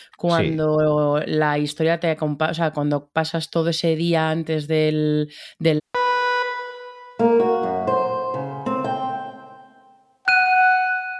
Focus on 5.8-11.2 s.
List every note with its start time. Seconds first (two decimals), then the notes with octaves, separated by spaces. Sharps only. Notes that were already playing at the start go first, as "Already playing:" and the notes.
5.95 B4
7.19 A#3
7.40 F#4
7.63 F#2
7.87 C5
8.34 C#3
8.66 C4
8.84 G5
10.28 F#5 F#6 D#7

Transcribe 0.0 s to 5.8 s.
cuando la historia te acompaña, o sea, cuando pasas todo ese día antes del, del